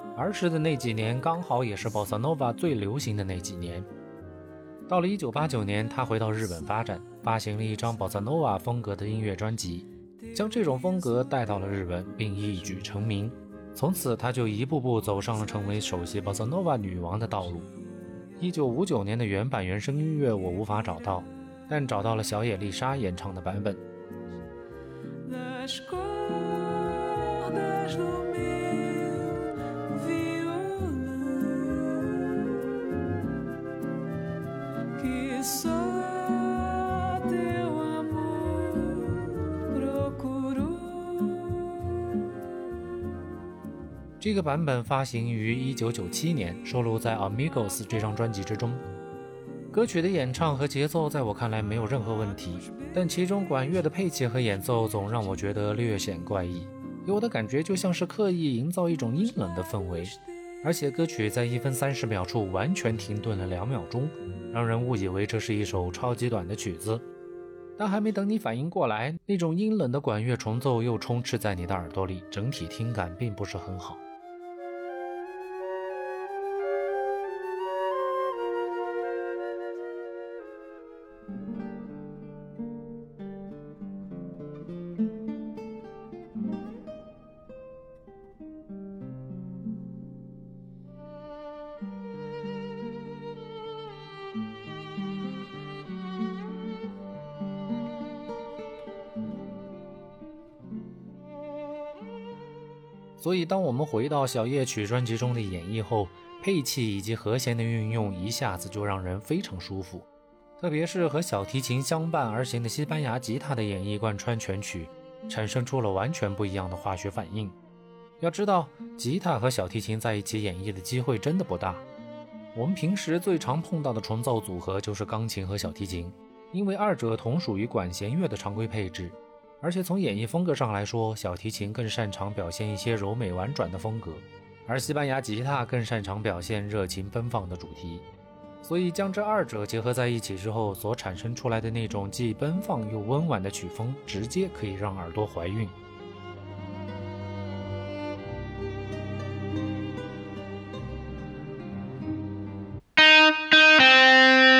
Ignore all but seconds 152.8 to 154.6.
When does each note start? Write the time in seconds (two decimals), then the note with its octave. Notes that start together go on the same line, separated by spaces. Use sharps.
152.98 D#4
153.53 D#4
153.80 C4